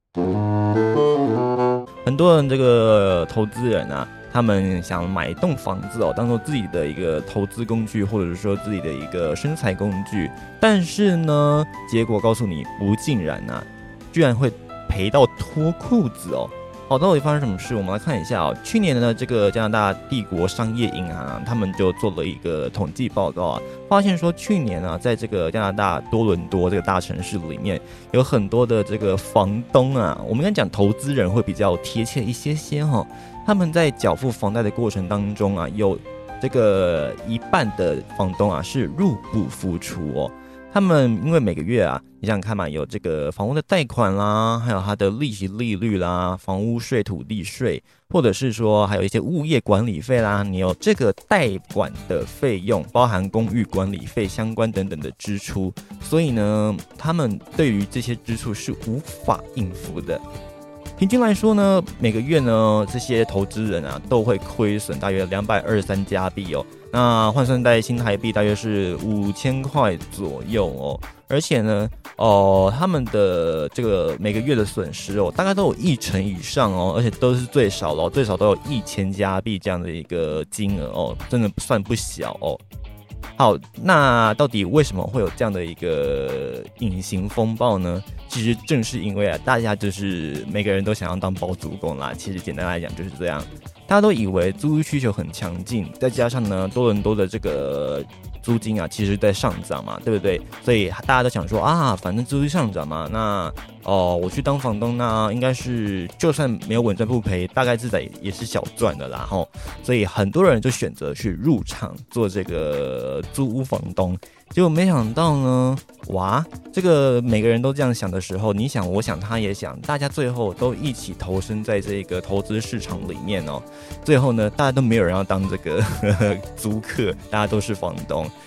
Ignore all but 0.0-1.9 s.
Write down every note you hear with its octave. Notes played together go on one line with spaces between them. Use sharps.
F2
F#2
G#2
A2
D3
C#3
A2
B2
B2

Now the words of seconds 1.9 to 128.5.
很多人这个投资人啊，他们想买一栋房子哦，当做自己的一个投资工具，或者是说自己的一个生财工具。但是呢，结果告诉你不尽然呐，居然会赔到脱裤子哦。好，到底发生什么事？我们来看一下啊。去年的这个加拿大帝国商业银行啊，他们就做了一个统计报告啊，发现说去年啊，在这个加拿大多伦多这个大城市里面，有很多的这个房东啊，我们应该讲投资人会比较贴切一些些哈。他们在缴付房贷的过程当中啊，有这个一半的房东啊是入不敷出哦。他们因为每个月啊，你想想看嘛，有这个房屋的贷款啦，还有它的利息利率啦，房屋税、土地税，或者是说还有一些物业管理费啦，你有这个贷款的费用，包含公寓管理费相关等等的支出，所以呢，他们对于这些支出是无法应付的。平均来说呢，每个月呢，这些投资人啊都会亏损大约两百二十三加币哦。那换算在新台币大约是五千块左右哦。而且呢，哦，他们的这个每个月的损失哦，大概都有一成以上哦，而且都是最少了，最少都有一千加币这样的一个金额哦，真的算不小哦。好，那到底为什么会有这样的一个隐形风暴呢？其实正是因为啊，大家就是每个人都想要当包租公啦。其实简单来讲就是这样，大家都以为租需求很强劲，再加上呢多伦多的这个。租金啊，其实在上涨嘛，对不对？所以大家都想说啊，反正租金上涨嘛，那哦，我去当房东，那应该是就算没有稳赚不赔，大概自在也是小赚的啦。吼，所以很多人就选择去入场做这个租屋房东。结果没想到呢，哇，这个每个人都这样想的时候，你想，我想，他也想，大家最后都一起投身在这个投资市场里面哦。最后呢，大家都没有人要当这个租客，大家都是房东。